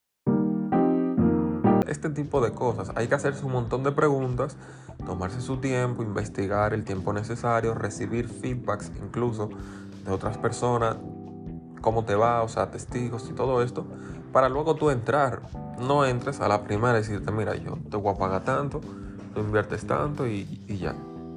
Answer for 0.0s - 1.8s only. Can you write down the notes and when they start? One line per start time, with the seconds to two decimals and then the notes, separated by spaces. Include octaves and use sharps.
0.26 D#3 G3 A#3
0.72 F3 C4 D#4 G4
1.17 F2 D#3 A#3
1.64 A#2 G3 A#3 D#4 G4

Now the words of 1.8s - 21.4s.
Este tipo de cosas. Hay que hacerse un montón de preguntas, tomarse su tiempo, investigar el tiempo necesario, recibir feedbacks incluso de otras personas, cómo te va, o sea, testigos y todo esto, para luego tú entrar. No entres a la primera y decirte, mira, yo te voy a pagar tanto, tú inviertes tanto y, y ya.